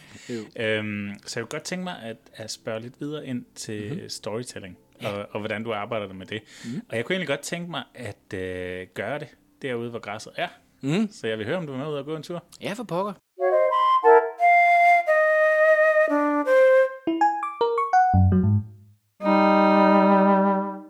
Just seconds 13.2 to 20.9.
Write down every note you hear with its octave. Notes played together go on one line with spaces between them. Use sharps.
F#4 C#5 F5
C5 D#5
B5 C6
E4 A#4 F#5 A5
F5
D#5
D4
C5
E4
G#5
D6
A#4
C#6
F#5
F#2
F#3
G#2
G3 D#4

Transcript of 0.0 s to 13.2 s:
Ikke? Jo. Øhm, så jeg kunne godt tænke mig at, at spørge lidt videre ind til mm-hmm. storytelling, og, og hvordan du arbejder med det. Mm. Og jeg kunne egentlig godt tænke mig at øh, gøre det derude, hvor græsset er. Mm. Så jeg vil høre, om du er med ud og gå en tur. Ja, for pokker.